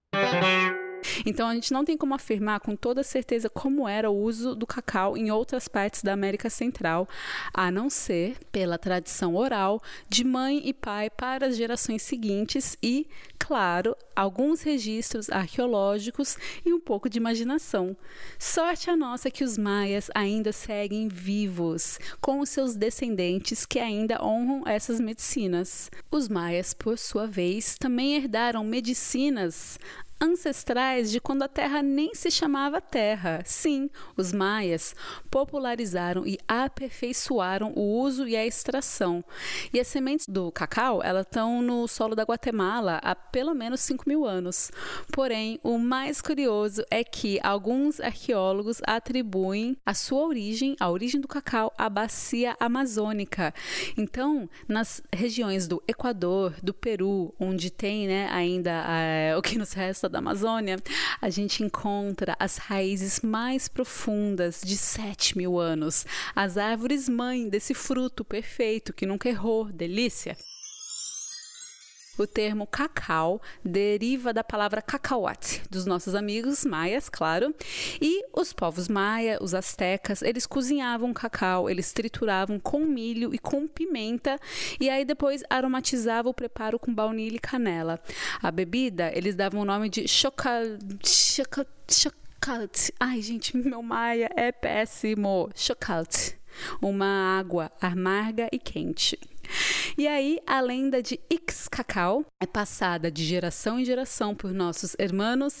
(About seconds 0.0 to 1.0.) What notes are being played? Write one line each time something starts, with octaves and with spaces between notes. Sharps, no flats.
G3
B3
F3
F#3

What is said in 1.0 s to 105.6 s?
Então, a gente não tem como afirmar com toda certeza como era o uso do cacau em outras partes da América Central, a não ser pela tradição oral de mãe e pai para as gerações seguintes e, claro, alguns registros arqueológicos e um pouco de imaginação. Sorte a nossa que os maias ainda seguem vivos, com os seus descendentes que ainda honram essas medicinas. Os maias, por sua vez, também herdaram medicinas ancestrais de quando a terra nem se chamava terra. Sim, os maias popularizaram e aperfeiçoaram o uso e a extração. E as sementes do cacau, elas estão no solo da Guatemala há pelo menos 5 mil anos. Porém, o mais curioso é que alguns arqueólogos atribuem a sua origem, a origem do cacau, à bacia amazônica. Então, nas regiões do Equador, do Peru, onde tem né, ainda eh, o que nos resta da Amazônia, a gente encontra as raízes mais profundas de 7 mil anos, as árvores mãe desse fruto perfeito que nunca errou, delícia. O termo cacau deriva da palavra cacauate, dos nossos amigos maias, claro. E os povos maia, os astecas, eles cozinhavam cacau, eles trituravam com milho e com pimenta e aí depois aromatizavam o preparo com baunilha e canela. A bebida, eles davam o nome de chocolate. Chocolate. Ai, gente, meu maia é péssimo. Chocolate. Uma água amarga e quente. E aí, a lenda de Ixcacau é passada de geração em geração por nossos hermanos